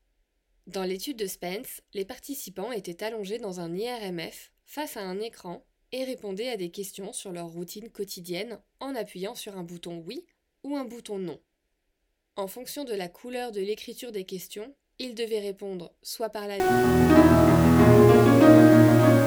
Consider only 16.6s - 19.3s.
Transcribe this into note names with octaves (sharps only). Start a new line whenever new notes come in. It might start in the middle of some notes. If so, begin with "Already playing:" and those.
Already playing: F#4
B2
E2
B2
D#4
E2 E4
B2
E2
B2
A#2 G#3
A#2
A#2 A#3
A#2 C#4
A#2 D#4
A#2
A#2
A#2
D#4
C#4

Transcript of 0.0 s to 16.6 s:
Dans l'étude de Spence, les participants étaient allongés dans un IRMF face à un écran et répondaient à des questions sur leur routine quotidienne en appuyant sur un bouton oui ou un bouton non. En fonction de la couleur de l'écriture des questions, ils devaient répondre soit par la